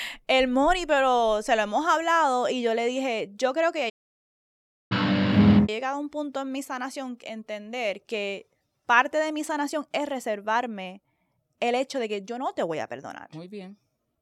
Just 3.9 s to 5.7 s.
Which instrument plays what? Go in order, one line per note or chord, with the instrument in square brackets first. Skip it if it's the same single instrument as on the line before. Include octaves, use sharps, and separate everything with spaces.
[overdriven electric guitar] B1 G2
[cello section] E2 G#2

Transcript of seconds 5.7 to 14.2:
llegado a un punto en mi sanación entender que parte de mi sanación es reservarme el hecho de que yo no te voy a perdonar. Muy bien.